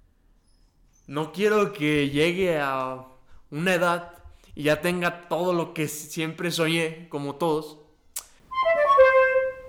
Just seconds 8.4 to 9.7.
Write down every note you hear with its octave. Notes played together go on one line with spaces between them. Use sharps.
C6
E5
D5
C#6
C5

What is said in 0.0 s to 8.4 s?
No quiero que llegue a una edad y ya tenga todo lo que siempre soñé, como todos,